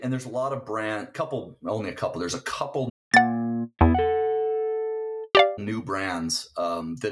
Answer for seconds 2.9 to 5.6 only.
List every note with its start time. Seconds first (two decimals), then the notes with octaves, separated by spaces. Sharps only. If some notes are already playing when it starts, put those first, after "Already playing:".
3.14 A#2 F#5 A6
3.81 E2 B3 E4
3.94 A4 F#5
5.35 G4 D5 F5